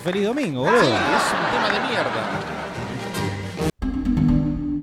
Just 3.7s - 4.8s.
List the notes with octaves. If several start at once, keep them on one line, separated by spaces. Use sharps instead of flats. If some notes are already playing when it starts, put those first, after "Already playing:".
C4
D4
B3
D#3
D4